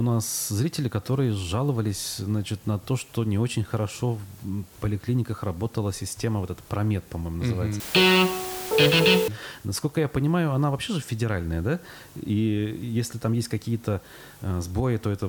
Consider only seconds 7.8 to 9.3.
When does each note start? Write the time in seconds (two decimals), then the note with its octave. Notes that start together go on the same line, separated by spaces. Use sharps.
7.96 F#3 F#4
8.71 A4
8.79 D3 B4
8.93 E3
9.00 A4
9.07 F#3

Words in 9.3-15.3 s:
Mm-hmm. Насколько я понимаю, она вообще же федеральная, да? И если там есть какие-то э, сбои, то это